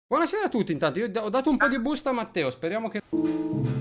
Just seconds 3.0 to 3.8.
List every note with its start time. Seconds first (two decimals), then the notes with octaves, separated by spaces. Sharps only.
3.12 E3 A3 D#4
3.53 C#2 B2 A3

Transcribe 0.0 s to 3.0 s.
Buonasera a tutti, intanto io ho dato un po' di boost a Matteo, speriamo che